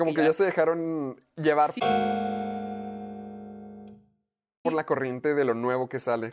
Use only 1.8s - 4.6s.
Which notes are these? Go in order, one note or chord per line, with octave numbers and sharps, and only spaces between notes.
D2 G#2 A#3 F#4